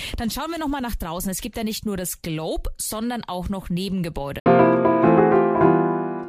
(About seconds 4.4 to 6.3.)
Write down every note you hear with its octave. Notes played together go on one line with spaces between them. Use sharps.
C3 F3 A#3 F4
E4
E4
E3 A3 C4 F4
F#4 G#4
F4 G4
E4
E3 G3 B3 F4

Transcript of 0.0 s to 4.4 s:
Dann schauen wir nochmal nach draußen. Es gibt ja nicht nur das Globe, sondern auch noch Nebengebäude.